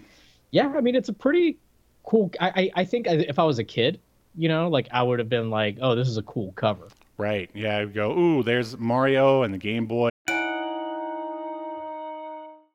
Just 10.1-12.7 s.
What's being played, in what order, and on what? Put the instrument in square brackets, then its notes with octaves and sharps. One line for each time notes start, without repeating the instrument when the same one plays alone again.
[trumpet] D#4 [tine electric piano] E4 C#5 G#5 [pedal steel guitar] F#5 [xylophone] D7